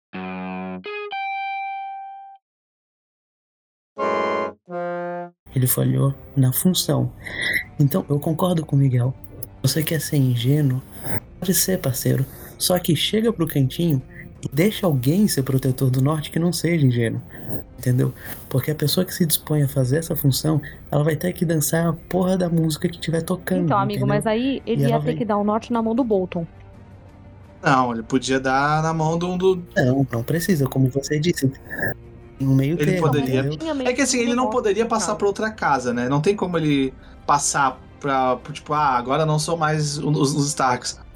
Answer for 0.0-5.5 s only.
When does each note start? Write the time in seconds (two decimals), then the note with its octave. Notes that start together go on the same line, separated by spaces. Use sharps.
0.14 F#2
0.86 G#4
1.12 G5
3.99 F#2 A2 G#3 C#4 B4 C6
4.70 F3